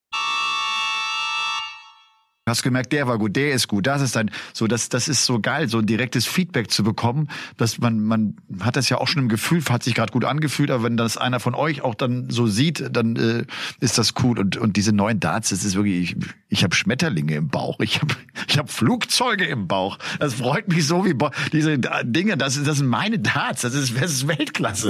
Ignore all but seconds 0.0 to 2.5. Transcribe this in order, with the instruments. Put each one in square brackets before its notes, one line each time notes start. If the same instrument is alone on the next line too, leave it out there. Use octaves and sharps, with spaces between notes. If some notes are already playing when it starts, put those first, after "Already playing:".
[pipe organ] A5 A#5 C#6 D6 E6